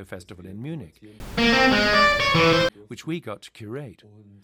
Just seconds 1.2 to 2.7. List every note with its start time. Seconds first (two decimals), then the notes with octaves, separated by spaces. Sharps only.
1.38 A#3
1.52 C4
1.72 G#3
1.93 D5
2.20 C#5
2.35 E3
2.53 C5